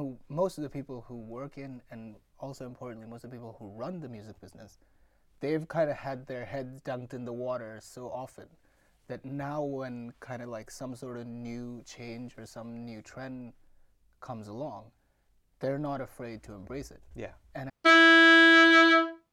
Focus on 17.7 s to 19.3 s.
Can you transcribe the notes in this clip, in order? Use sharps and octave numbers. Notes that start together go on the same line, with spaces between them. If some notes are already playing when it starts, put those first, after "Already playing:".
E4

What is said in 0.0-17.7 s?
who most of the people who work in and also importantly most of the people who run the music business they've kind of had their heads dunked in the water so often that now when kind of like some sort of new change or some new trend comes along they're not afraid to embrace it Yeah. and